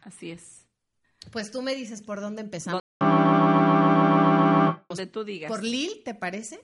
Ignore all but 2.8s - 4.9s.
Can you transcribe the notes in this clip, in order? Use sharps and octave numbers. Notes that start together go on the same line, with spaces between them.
E3 G3 C#4 D4